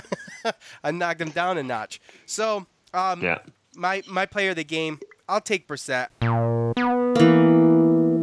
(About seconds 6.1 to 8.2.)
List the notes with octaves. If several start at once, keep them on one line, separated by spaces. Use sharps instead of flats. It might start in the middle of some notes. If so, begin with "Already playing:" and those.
A#2
B3
E3 A#3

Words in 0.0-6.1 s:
I knocked him down a notch. So, um, Yeah. my my player of the game, I'll take Brissett.